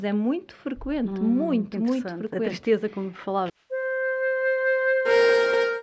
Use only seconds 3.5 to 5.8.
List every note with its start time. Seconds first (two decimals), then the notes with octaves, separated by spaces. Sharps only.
3.71 C5
5.07 A#4